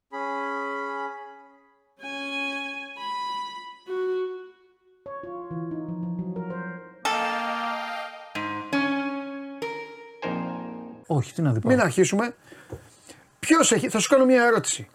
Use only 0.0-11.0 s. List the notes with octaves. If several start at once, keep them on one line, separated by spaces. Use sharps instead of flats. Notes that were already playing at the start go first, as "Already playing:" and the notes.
C#4 G#4 B5
C#4 G#5
B5
F#4
C#5
F4
E3
D#4
F3
F3
F#3
A#4
C5
A#3 A4 D#5 F5 G5
G#2
C#4
A#4
A#1 F2 D#4 A#4 C5 G#5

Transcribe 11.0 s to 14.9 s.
Όχι, τι να δει Μην αρχίσουμε. Ποιος έχει, θα σου κάνω μια ερώτηση.